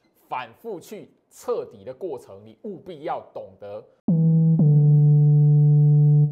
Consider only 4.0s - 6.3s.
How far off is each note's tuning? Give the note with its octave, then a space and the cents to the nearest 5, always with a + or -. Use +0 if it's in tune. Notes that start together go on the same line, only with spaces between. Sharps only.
E3 -30
D3 +10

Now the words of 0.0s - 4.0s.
反复去彻底的过程，你务必要懂得